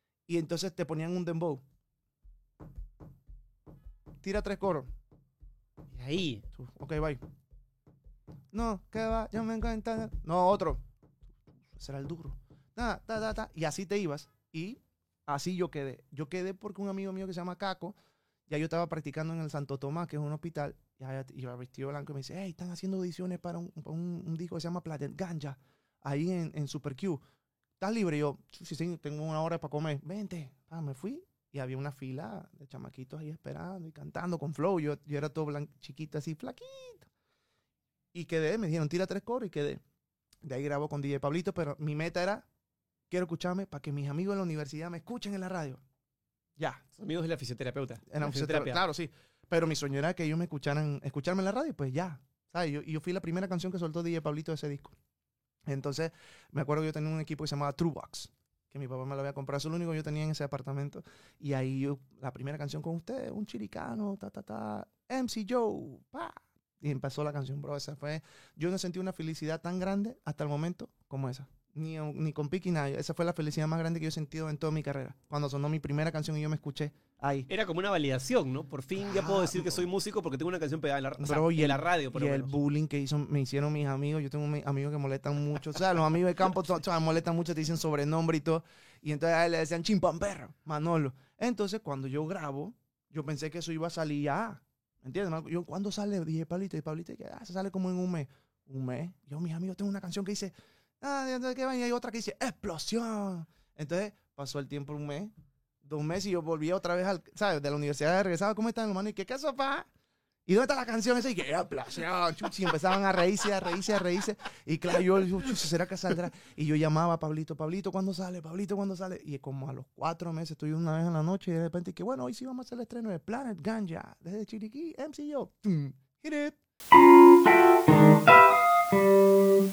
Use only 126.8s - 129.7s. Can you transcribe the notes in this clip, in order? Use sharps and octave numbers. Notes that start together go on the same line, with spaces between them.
C#4 F4 A#5 B5
F4 F#4 A4 E5 G5
D#3 G#3 D4
G4 B4 E5 F5
F5 D#6
G3